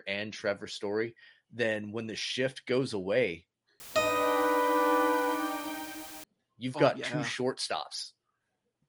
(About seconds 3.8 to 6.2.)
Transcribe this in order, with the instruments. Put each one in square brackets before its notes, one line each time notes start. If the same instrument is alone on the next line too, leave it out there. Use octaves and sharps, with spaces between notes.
[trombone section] D4 [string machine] D#4 G5 [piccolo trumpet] B4 [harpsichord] D#5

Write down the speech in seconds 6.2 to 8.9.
you've Oh, got yeah. two shortstops.